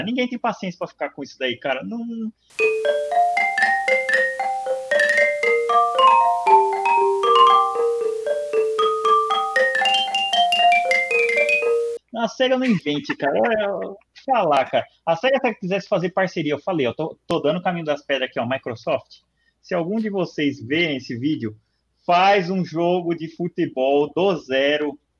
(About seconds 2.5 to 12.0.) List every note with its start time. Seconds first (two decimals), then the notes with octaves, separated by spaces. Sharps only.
2.59 A4 D#7
2.85 D5
3.12 F5
3.37 G5 C7
3.58 A6
3.62 G5 A#6
3.88 C5 C7
4.09 A6
4.14 C5 A#6
4.40 G5
4.66 C5
4.91 D5 A#6
5.00 A6
5.09 A#6
5.17 D5 C7
5.43 A#4 C7
5.69 F5 D6
5.95 C5 C6
6.07 A#5
6.21 F5
6.46 G4 A5
6.73 G5
6.86 A#5
6.97 G4
7.23 A#4 D6
7.35 C6
7.47 G5 D6
7.75 A#4
8.01 A4
8.26 D5
8.53 A4
8.78 A4 D#6
9.04 A4 D6
9.30 G5 D#6
9.56 C5 A#6
9.75 A6
9.81 G5 F7
9.94 G7
10.08 G5
10.15 F7
10.33 F5 G7
10.52 F7
10.59 F5
10.72 D7
10.85 C5
10.91 C7
11.11 A#4 D#7
11.19 D7
11.29 C7
11.37 D5 D7
11.49 D#7
11.62 A#4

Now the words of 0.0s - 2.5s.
Ninguém tem paciência para ficar com isso daí, cara. Não,